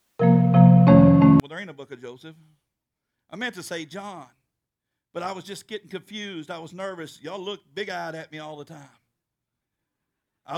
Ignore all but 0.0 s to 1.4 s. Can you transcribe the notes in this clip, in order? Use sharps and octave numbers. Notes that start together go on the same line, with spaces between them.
C3 F3 A#3 A#4
C3 F3 A#3
F2 D#3 A3 C#4 C#5
D#3 A3 C#4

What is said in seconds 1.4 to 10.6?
Well, there ain't a book of Joseph. I meant to say John. But I was just getting confused. I was nervous. Y'all looked big eyed at me all the time. I